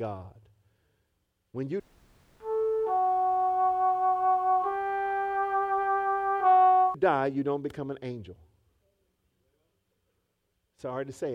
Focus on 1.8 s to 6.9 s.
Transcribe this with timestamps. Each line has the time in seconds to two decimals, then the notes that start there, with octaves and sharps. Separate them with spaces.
2.43 A4
2.87 F#4
4.64 G4
6.42 F#4